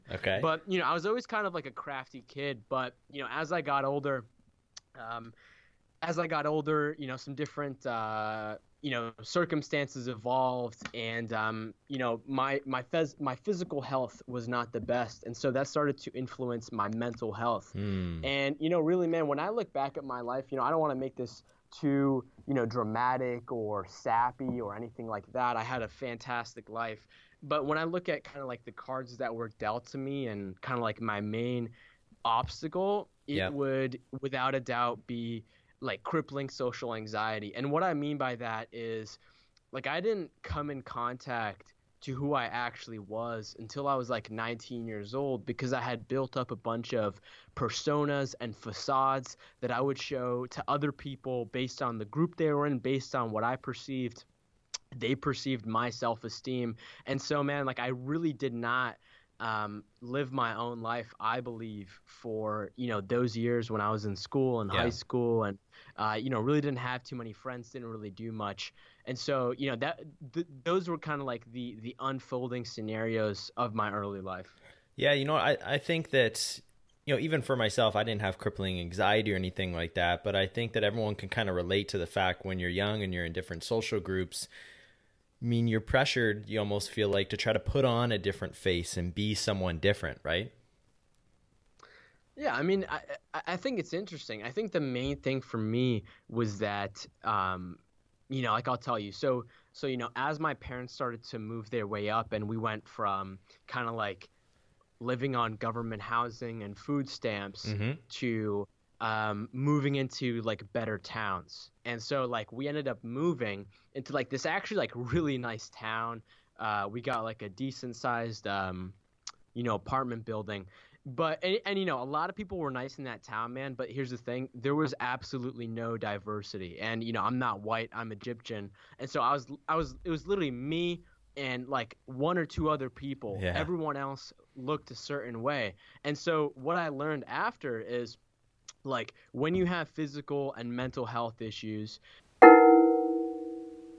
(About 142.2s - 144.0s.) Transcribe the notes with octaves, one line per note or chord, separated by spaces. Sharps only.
D#4 E4 A#4 B4 F#5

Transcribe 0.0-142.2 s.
Okay. But you know i was always kind of like a crafty kid. But you know as i got older um as I got older, you know, some different uh, you know circumstances evolved and um, you know my my phys- my physical health was not the best. And so that started to influence my mental health. Mm. and you know really man when i look back at my life you know i don't want to make this too you know dramatic or sappy or anything like that. I had a fantastic life. But when i look at kind of like the cards that were dealt to me and kind of like my main obstacle it would without a doubt be like crippling social anxiety. And what I mean by that is like I didn't come in contact to who I actually was until I was like 19 years old because I had built up a bunch of personas and facades that I would show to other people based on the group they were in, based on what I perceived they perceived my self-esteem. And so man, like I really did not um, live my own life, I believe, for you know those years when I was in school and yeah. high school, and uh, you know really didn't have too many friends, didn't really do much, and so you know that th- those were kind of like the the unfolding scenarios of my early life. Yeah, you know, I I think that you know even for myself, I didn't have crippling anxiety or anything like that, but I think that everyone can kind of relate to the fact when you're young and you're in different social groups mean you're pressured you almost feel like to try to put on a different face and be someone different right? Yeah i mean i i think it's interesting. I think the main thing for me was that um you know like i'll tell you. So so you know as my parents started to move their way up and we went from kind of like living on government housing and food stamps mm-hmm. to um, moving into like better towns. And so like we ended up moving into like this actually like really nice town. Uh, we got like a decent sized um, you know apartment building. But and, and you know a lot of people were nice in that town, man. But here's the thing: there was absolutely no diversity. And you know I'm not white, I'm Egyptian, and so I was I was it was literally me and like one or two other people. Yeah. Everyone else looked a certain way. And so what I learned after is like when you have physical and mental health issues